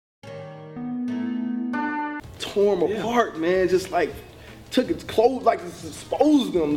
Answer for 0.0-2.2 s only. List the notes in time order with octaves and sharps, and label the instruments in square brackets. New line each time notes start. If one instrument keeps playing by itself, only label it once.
[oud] D#3 G3 C#4
[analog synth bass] B3
[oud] A3 D#4 E4
[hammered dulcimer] D4 [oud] F#4 A4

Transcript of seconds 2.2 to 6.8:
tore him Yeah. apart, man. Just like took his clothes, like exposed them.